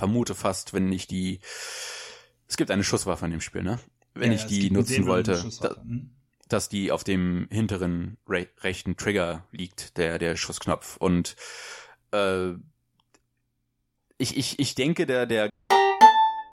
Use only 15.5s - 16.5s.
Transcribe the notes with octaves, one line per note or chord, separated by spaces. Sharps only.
G4 A#5
A5